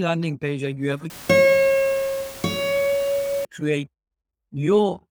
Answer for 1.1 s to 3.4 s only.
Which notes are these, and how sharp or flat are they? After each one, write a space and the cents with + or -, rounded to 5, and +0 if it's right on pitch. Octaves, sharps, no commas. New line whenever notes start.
C#5 -35
C#5 +15